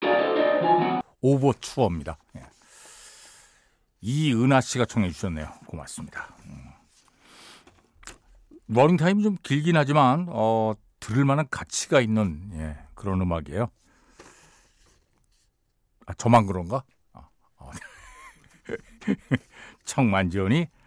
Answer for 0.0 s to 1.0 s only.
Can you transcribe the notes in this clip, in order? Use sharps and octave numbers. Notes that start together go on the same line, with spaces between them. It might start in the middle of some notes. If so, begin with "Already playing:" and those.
E4 F#4 G#4 A#4 D5 F5
F4 G4 A4 C5 D#5
D#4 E4 C5 D5 D#5
E3 F4 G#5
E3 F#3 A#3 B3 F#5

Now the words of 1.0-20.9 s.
오버투어입니다. 예. 이은하 씨가 청해 주셨네요. 고맙습니다. 음. 러닝타임이 좀 길긴 하지만 어, 들을 만한 가치가 있는 예, 그런 음악이에요. 아, 저만 그런가? 아, 어. 청만지연이